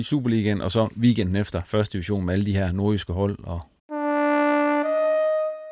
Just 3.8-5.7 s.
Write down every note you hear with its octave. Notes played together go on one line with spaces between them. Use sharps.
D4
D#5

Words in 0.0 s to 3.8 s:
i Superligaen, og så weekenden efter første division med alle de her nordjyske hold, og